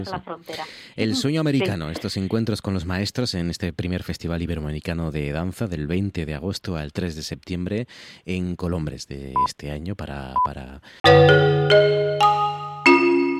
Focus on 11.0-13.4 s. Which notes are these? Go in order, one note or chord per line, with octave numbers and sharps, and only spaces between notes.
F#2 D3 B4 C#5 F#5 G5
G#4
G#4 D#5
G#5 D#6
C#4 F4